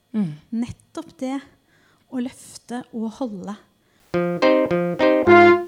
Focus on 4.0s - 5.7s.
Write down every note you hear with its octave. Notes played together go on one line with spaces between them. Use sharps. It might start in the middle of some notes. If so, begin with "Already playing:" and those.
F3
C4 D#4 G4 C5
F3
C4 D#4 G4 C5
G#2 F4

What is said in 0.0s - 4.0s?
Mm. Nettopp det å løfte og holde